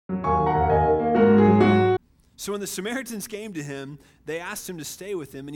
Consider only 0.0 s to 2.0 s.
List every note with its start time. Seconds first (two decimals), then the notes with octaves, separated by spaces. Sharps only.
0.09 F#3
0.24 D#2 G#5 C#6
0.40 D#3
0.46 F#5 A#5
0.54 D#2
0.62 F#5
0.69 D#2 D#5 G#5
0.85 D#3
0.99 A#3
1.15 G#2 F#4 A#4
1.30 G#2
1.38 G#4
1.46 F#3
1.60 G#2 F#4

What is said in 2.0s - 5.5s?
So when the Samaritans came to him, they asked him to stay with them, and